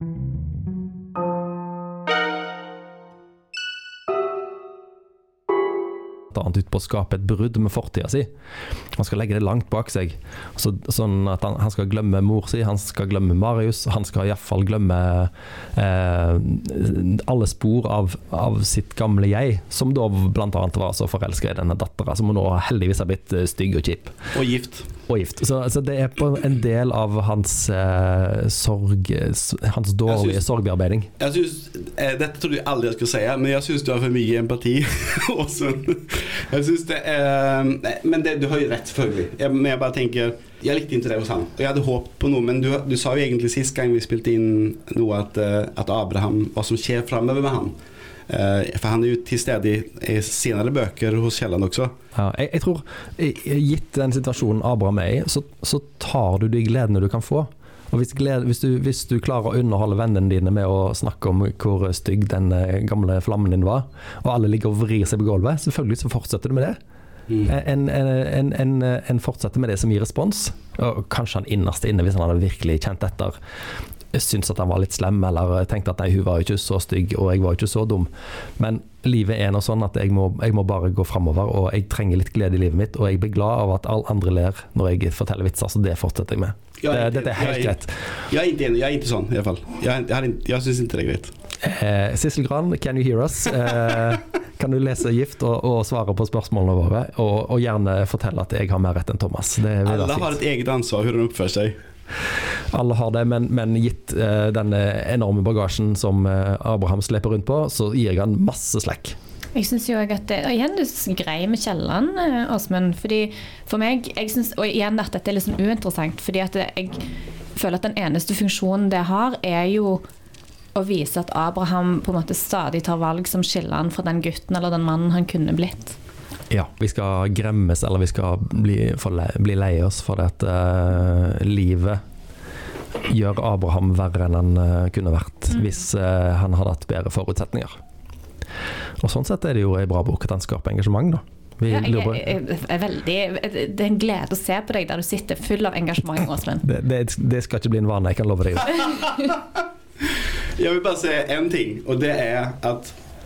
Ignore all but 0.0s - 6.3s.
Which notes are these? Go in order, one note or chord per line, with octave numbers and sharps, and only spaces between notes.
E3
C2
D#2
F#1
F#3
F3 A5 D#6
D#4 A#4 F#5
F#6 E7
F#4 G4 E5 D#6 E6
F4 G4 G#4 B5 C#6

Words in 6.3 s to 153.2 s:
ut på å skape et brudd med fortida si. Han skal legge det langt bak seg. Så, sånn at han, han, skal glemme mor si, han skal glemme Marius. Han skal iallfall glemme eh, alle spor av, av, sitt gamle jeg, som da bl.a. var så forelska i denne dattera, som nå heldigvis har blitt eh, stygg og kjip. Og gift. Og gift. Så, så, det er på en del av hans eh, sorg Hans dårlige sorgbearbeiding. Jeg synes, eh, Dette trodde jeg aldri jeg skulle si, men jeg syns du har for mye empati. jeg syns det er Men det, du har jo rett, selvfølgelig. Jeg, men jeg bare tenker Jeg likte ikke det hos han. Og jeg hadde håpet på noe, men du, du sa jo egentlig sist gang vi spilte inn noe, at, eh, at Abraham Hva som skjer framover med han. Uh, for han er jo til stede i, i senere bøker hos Kielland også. Ja, jeg, jeg, tror, gitt den situasjonen Abraham er i, så, så tar du de gledene du kan få. Og hvis, glede, hvis, du, hvis, du, klarer å underholde vennene dine med å snakke om hvor stygg den eh, gamle flammen din var, og alle ligger og vrir seg på gulvet, selvfølgelig så fortsetter du med det. Mm. En, en, en, en, fortsetter med det som gir respons. Og kanskje han innerst inne, hvis han hadde virkelig kjent etter, syntes at han var litt slem, eller tenkte at nei, hun var jo ikke så stygg, og jeg var jo ikke så dum. Men livet er nå sånn at jeg må, jeg må bare gå framover, og jeg trenger litt glede i livet mitt. Og jeg blir glad av at alle andre ler når jeg forteller vitser, så det fortsetter jeg med. Det, dette er helt greit. Jeg er ikke enig, jeg er ikke sånn i hvert fall. Jeg, jeg, jeg syns ikke det er greit. Eh, Gran, can you hear us? Eh, kan du lese Gift og, og svare på spørsmålene våre, og, og, gjerne fortelle at jeg har mer rett enn Thomas. Alle har et eget ansvar hvordan de oppfører seg. Alle har det, men, men gitt uh, denne enorme bagasjen som uh, Abraham sleper rundt på, så gir jeg han masse slekk. Jeg syns jo at det, og igjen, du greier med Kielland, eh, Åsmund. fordi for meg, jeg synes, Og igjen at dette er litt sånn uinteressant. fordi at jeg føler at den eneste funksjonen det har, er jo å vise at Abraham på en måte stadig tar valg som skiller han fra den gutten eller den mannen han kunne blitt. Ja, vi skal gremmes, eller vi skal bli, le, bli lei oss for at uh, livet gjør Abraham verre enn han uh, kunne vært mm. hvis uh, han hadde hatt bedre forutsetninger. Og Sånn sett er det jo ei bra bok at han skaper engasjement, da. Ja, jeg, jeg, er veldig, det er en glede å se på deg der du sitter full av engasjement, Åsmund. Det, det, det, skal ikke bli en vane, jeg kan love deg jeg vil bare si én ting, og det er at